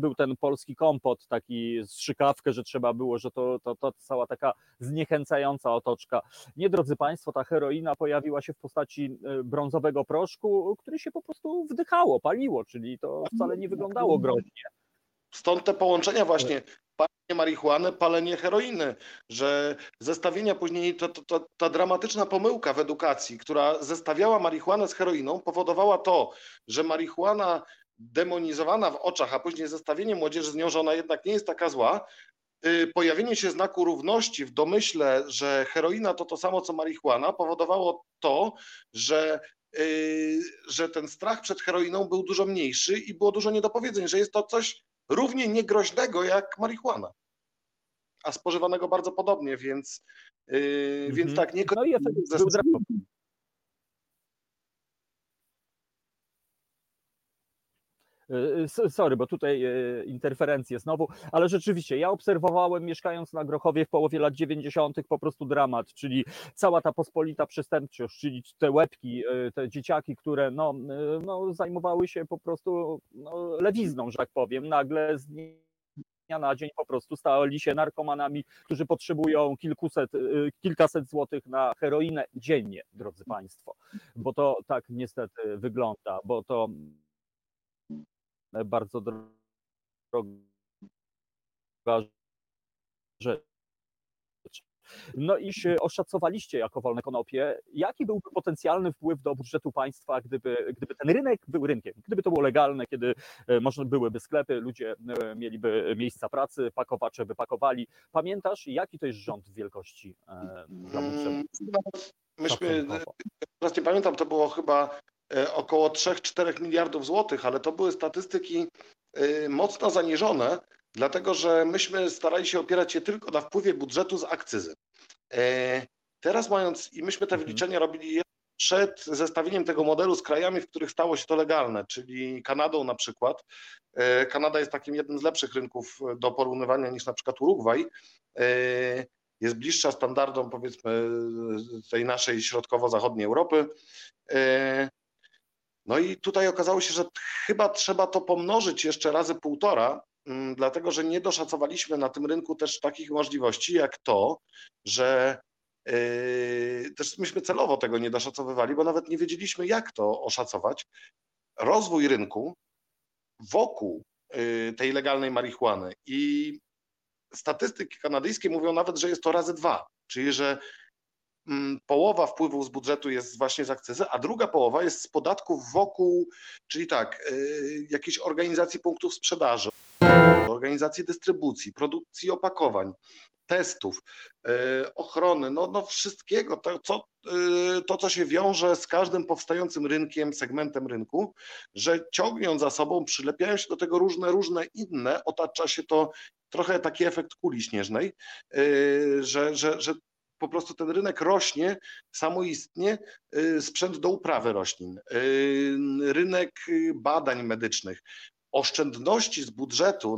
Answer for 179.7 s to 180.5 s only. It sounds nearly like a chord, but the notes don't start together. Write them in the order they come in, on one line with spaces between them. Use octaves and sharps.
F3 F2 E3